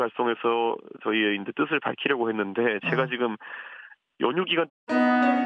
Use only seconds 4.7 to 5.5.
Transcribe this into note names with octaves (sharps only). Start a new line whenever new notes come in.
B3 D#4
C#4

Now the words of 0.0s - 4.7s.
발송해서 저희의 이제 뜻을 밝히려고 했는데, 제가 아. 지금 연휴 기간